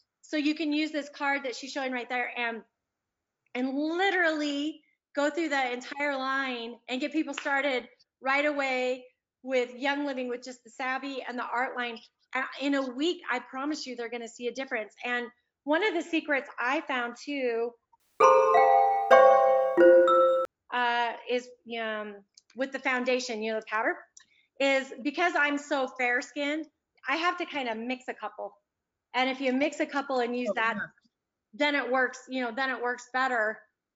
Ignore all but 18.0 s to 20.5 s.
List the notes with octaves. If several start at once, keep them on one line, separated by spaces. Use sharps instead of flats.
G#4 A4 C5 A5 A#5 C6
F5 G5
C5 C#5 E5 G5 C6 C#6
F4 C5
E6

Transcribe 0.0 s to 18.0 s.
so you can use this card that she's showing right there, and and literally go through the entire line and get people started right away with Young Living with just the Savvy and the art line. And in a week, I promise you, they're going to see a difference. And one of the secrets I found too